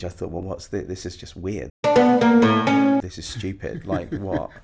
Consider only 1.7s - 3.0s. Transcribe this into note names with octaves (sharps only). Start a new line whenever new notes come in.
D4
B3
A#3
A2
C#4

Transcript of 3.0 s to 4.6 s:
This is stupid. like what?